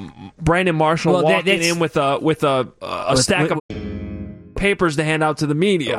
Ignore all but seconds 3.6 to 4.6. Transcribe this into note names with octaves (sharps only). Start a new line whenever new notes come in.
C2 F2 G#2